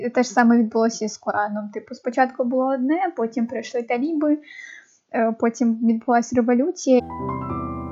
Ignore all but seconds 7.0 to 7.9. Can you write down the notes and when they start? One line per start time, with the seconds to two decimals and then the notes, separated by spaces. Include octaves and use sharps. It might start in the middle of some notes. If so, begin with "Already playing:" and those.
Already playing: E2 G5
7.10 B5
7.19 C3 G3
7.29 C6
7.41 E6
7.49 E2 D6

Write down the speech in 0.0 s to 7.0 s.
те ж саме відбулося з Кораном. Типу, спочатку було одне, потім прийшли таліби, е, потім відбулася революція,